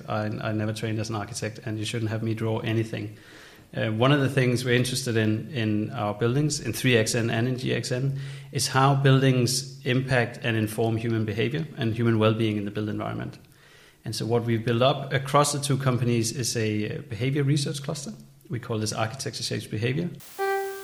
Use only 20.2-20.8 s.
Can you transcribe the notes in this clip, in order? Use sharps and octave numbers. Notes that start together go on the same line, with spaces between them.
G4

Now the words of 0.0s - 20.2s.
I, I never trained as an architect, and you shouldn't have me draw anything. Uh, one of the things we're interested in in our buildings, in 3XN and in GXN, is how buildings impact and inform human behavior and human well being in the built environment. And so, what we've built up across the two companies is a behavior research cluster. We call this architecture shapes behavior.